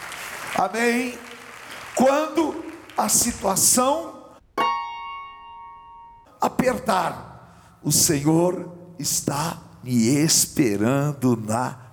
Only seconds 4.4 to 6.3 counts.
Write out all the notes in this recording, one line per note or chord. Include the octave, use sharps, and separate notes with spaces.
A#5 C#6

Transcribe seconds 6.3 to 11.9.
apertar, o Senhor está me esperando na